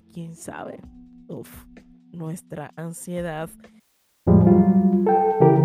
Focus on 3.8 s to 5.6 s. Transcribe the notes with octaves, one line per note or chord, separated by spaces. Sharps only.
F2 A2 F3 G3 G#3
F#3 G3 F4
A4 G5
C#3 E3 G4 A#4